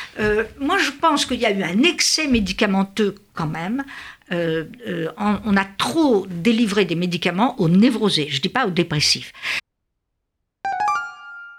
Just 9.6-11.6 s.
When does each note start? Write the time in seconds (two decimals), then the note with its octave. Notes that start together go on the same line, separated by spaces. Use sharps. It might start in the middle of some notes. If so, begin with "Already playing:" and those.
10.65 G5
10.72 F#5
10.80 G#5
10.88 D6
10.95 F6